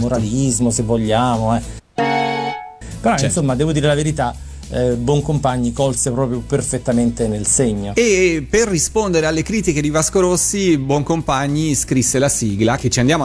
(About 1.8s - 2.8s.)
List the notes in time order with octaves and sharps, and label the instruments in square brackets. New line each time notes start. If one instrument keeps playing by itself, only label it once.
[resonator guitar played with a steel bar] C#3 A#3 [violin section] A4 F#5 G#5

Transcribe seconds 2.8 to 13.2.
però certo. insomma devo dire la verità eh, Boncompagni colse proprio perfettamente nel segno. E per rispondere alle critiche di Vasco Rossi, Boncompagni scrisse la sigla che ci andiamo